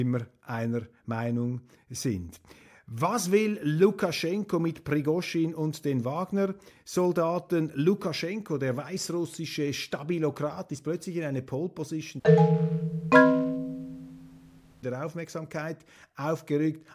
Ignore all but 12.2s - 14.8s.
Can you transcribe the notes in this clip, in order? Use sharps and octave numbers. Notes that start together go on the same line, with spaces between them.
D#3 E3 A4 A#4
G#5
C4 B4 D#5 B5 F6 G#6